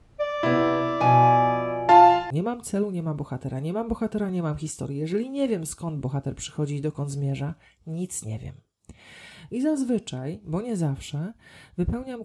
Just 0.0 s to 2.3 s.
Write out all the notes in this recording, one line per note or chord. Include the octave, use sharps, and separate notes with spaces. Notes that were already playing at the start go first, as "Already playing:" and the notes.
D5
C3 B3 E4
B2 F3 G#5
F4 F5 A5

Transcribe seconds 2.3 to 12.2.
Nie mam celu, nie mam bohatera. Nie mam bohatera, nie mam historii. Jeżeli nie wiem, skąd bohater przychodzi i dokąd zmierza, nic nie wiem. I zazwyczaj, bo nie zawsze, wypełniam